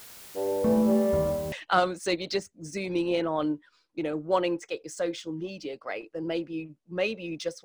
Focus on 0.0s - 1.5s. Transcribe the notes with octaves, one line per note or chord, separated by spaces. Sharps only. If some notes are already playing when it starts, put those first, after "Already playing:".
G2
E3 A3
G3
D#2